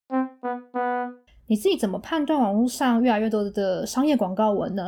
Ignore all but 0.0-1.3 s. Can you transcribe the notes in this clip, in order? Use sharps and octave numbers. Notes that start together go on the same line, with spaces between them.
C4
B3
B3